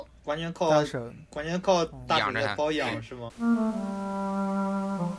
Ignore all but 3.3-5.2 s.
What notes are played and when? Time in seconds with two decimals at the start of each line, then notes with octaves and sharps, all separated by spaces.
3.39 A#3
3.55 A3
3.72 G3
4.99 F3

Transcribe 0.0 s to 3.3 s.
完全靠大婶。完全靠大婶在包养是吗？